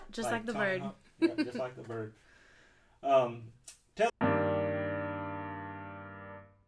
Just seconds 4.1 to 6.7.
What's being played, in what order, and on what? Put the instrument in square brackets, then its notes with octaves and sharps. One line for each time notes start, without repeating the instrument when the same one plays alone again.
[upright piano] G2 D#3 G3 A#3 D4